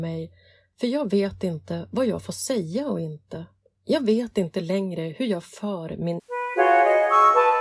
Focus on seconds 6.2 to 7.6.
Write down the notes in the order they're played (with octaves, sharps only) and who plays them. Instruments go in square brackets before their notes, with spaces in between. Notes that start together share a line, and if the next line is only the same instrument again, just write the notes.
[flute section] B4
F4 F#4 G#4 C#5
G#4 D#5
C#6 D#6 E6
B4 A5